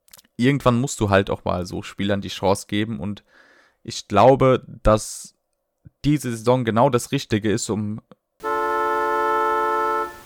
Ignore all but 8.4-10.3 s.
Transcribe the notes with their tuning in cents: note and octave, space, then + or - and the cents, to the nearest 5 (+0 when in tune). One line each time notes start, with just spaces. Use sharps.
D4 -40 F4 +0 A4 +0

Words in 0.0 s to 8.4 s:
irgendwann musst du halt auch mal so Spielern die Chance geben und ich glaube, dass diese Saison genau das Richtige ist, um